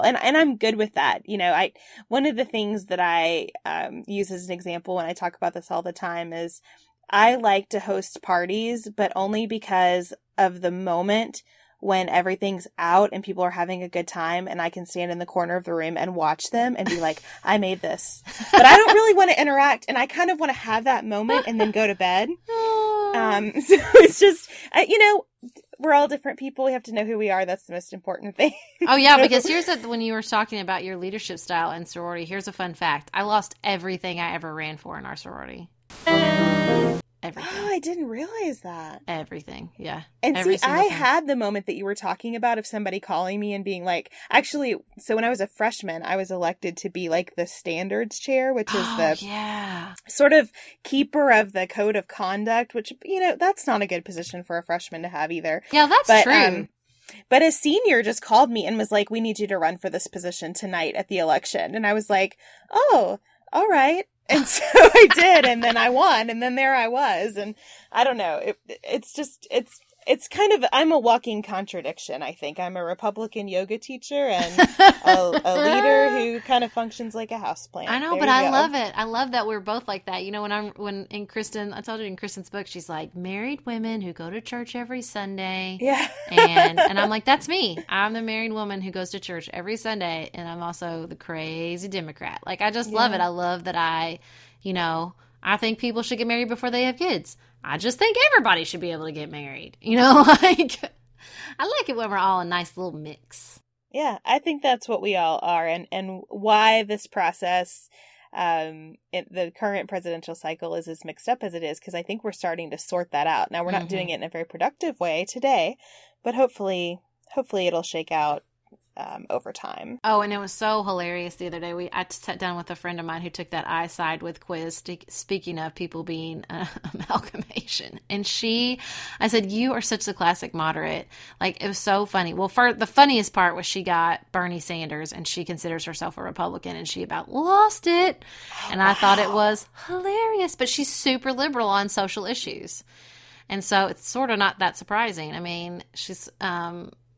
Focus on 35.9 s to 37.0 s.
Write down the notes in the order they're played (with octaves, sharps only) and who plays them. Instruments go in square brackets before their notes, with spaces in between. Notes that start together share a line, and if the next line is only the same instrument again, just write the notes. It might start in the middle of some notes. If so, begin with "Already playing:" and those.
[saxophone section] G2 E3 G3 [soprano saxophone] E4
[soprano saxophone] D#4
[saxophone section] G2 E3 G3
E2 C3 F3 A#3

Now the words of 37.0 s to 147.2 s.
Everything. Oh, I didn't realize that. Everything. Yeah. And Every see, I thing. had the moment that you were talking about of somebody calling me and being like, actually, so when I was a freshman, I was elected to be like the standards chair, which is oh, the yeah. sort of keeper of the code of conduct, which, you know, that's not a good position for a freshman to have either. Yeah, that's but, true. Um, but a senior just called me and was like, we need you to run for this position tonight at the election. And I was like, oh, all right. And so I did, and then I won, and then there I was, and I don't know. It, it's just it's it's kind of I'm a walking contradiction. I think I'm a Republican yoga teacher and a, a leader who kind of functions like a houseplant. I know, there but I go. love it. I love that we're both like that. You know, when I'm when in Kristen, I told you in Kristen's book, she's like married women who go to church every Sunday. Yeah, and and I'm like that's me. I'm the married woman who goes to church every Sunday, and I'm also the crazy Democrat. Like I just yeah. love it. I love that I, you know, I think people should get married before they have kids. I just think everybody should be able to get married. You know, like I like it when we're all a nice little mix. Yeah, I think that's what we all are, and and why this process, um, it, the current presidential cycle is as mixed up as it is, because I think we're starting to sort that out. Now we're not mm-hmm. doing it in a very productive way today, but hopefully, hopefully it'll shake out um, over time. Oh, and it was so hilarious the other day. We I sat down with a friend of mine who took that iSideWith quiz. St- speaking of people being uh, amalgamation, and she, I said, "You are such a classic moderate." Like it was so funny. Well, for the funniest part was she got Bernie Sanders, and she considers herself a Republican, and she about lost it. And I wow. thought it was hilarious, but she's super liberal on social issues. And so it's sort of not that surprising. I mean, she's um,